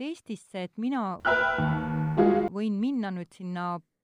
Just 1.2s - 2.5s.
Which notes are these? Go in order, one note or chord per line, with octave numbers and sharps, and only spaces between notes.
B4 E5 G5 F6 F#6
D#2
G3 G#3 F4 F#4 G#4